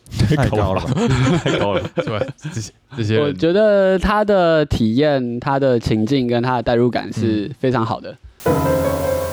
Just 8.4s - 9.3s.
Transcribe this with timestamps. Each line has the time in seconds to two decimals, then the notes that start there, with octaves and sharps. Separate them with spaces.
8.46 F1 D#2 C#3 B4
8.65 C5
8.84 C#5
9.04 C5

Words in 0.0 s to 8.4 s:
太高了吧？太高了。是吧？这些这些，我觉得他的体验、他的情境跟他的代入感是非常好的。